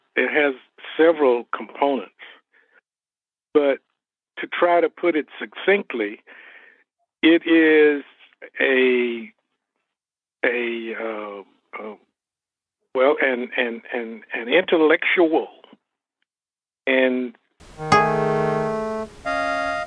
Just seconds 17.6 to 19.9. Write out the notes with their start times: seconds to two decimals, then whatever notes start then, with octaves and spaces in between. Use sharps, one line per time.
17.78 D#3
17.92 A3 G#4
19.25 C#4 D#5 F5